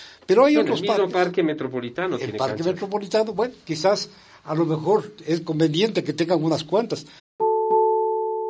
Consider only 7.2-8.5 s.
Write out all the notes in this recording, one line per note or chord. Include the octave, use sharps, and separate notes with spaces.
F#4 A4 A5
F#4 A4 A5